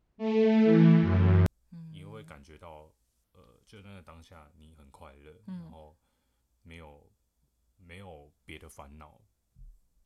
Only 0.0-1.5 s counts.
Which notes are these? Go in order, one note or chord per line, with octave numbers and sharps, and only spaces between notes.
A3
E3
F#2